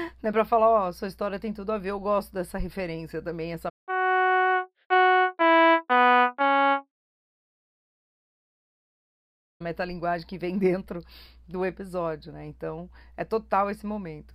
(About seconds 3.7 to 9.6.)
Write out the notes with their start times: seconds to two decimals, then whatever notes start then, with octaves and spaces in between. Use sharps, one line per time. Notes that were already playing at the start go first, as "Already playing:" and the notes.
3.89 F#4
4.90 F#4
5.40 E4
5.90 B3
6.39 C#4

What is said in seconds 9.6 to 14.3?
metalinguagem que vem dentro do episódio, né? Então, é total esse momento.